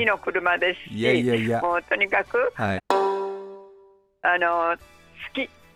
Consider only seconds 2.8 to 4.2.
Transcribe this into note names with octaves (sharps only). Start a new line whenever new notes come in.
G3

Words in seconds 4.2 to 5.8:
あの好き